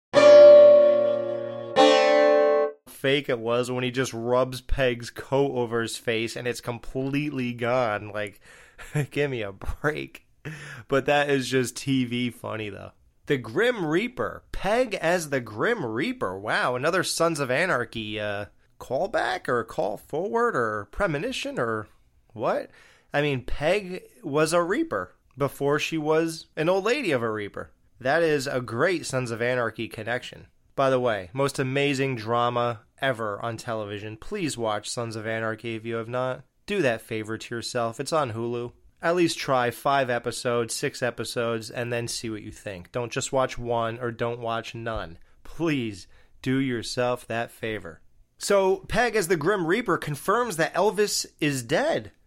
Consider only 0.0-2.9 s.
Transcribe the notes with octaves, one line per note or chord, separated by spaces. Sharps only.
A#2 C#4 D5
A3 C4 D4